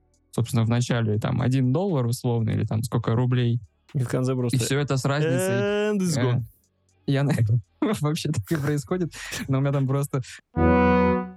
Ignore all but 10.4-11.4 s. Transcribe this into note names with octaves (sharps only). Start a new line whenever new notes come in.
E2 F#3 B3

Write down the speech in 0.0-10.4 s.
собственно, в начале там 1 доллар условно, или там сколько рублей, И в конце и просто... все это с разницей. And it's Э, gone. Я на- вообще так и происходит, но у меня там просто